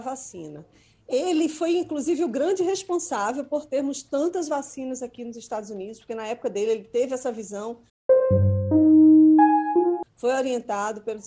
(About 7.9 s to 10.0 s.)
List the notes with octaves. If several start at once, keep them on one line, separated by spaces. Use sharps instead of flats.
C5
G2
D#4
G#5
F4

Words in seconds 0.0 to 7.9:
vacina. Ele foi, inclusive, o grande responsável por termos tantas vacinas aqui nos Estados Unidos, porque na época dele ele teve essa visão,